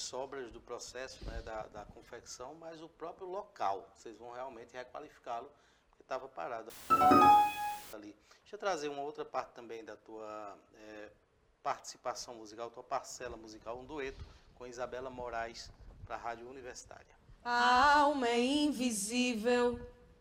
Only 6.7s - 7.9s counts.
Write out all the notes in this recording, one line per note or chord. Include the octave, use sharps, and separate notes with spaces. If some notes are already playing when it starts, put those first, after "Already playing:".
E6
F#5
D#6
G#5